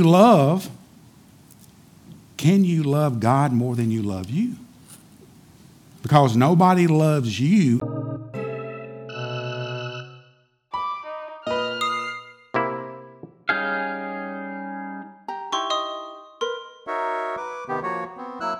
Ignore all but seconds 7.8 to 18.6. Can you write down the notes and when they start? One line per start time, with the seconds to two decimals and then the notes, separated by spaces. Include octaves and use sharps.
7.81 A#2 C#3 D#4
8.34 C3 G3 A3 C#4 E5
9.09 B2 E6 F#6
10.74 B5 D6
11.06 D#4
11.47 A#2 B4 D#5 F6
11.81 D#6 C7
12.54 C3 A#3 E4
13.49 G3 C#4 D#4 G#4 F5
15.28 G4 A#5
15.52 D#4 E4 G4 C6 C#6
15.70 D#5 C6 D#6
16.41 A#4 B4 C6
16.87 D#4 F#4 A#4 C#5 E5
17.37 B4 D6
17.69 C3 D#3 B3 G4
17.83 F3 A#3 F#4 C#5
18.17 B3 C4
18.40 F#3 A#3 E4 E6 F#6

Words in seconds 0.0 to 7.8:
love? Can you love God more than you love you? because nobody loves you